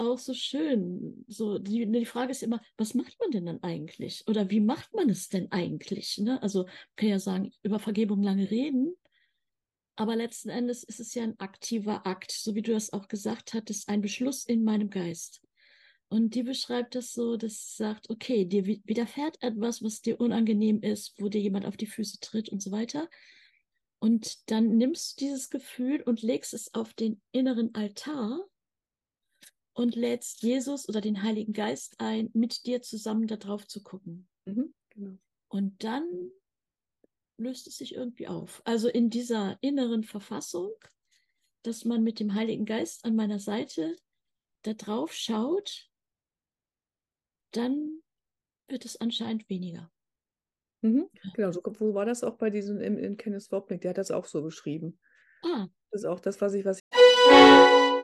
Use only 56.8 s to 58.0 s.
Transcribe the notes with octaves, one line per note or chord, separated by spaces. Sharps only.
B4 B5
C#4 F#4 A4